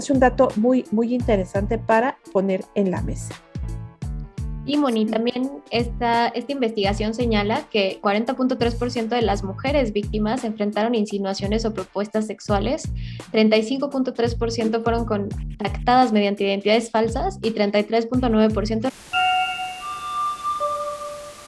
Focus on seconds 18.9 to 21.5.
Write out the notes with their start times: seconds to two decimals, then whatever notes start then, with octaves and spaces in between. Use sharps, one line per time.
19.13 F#5 F6 E7 F7
19.81 D6
20.60 D5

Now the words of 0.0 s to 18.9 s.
hace un dato muy muy interesante para poner en la mesa. Y Moni, también esta, esta investigación señala que 40.3% de las mujeres víctimas enfrentaron insinuaciones o propuestas sexuales, 35.3% fueron contactadas mediante identidades falsas y 33.9%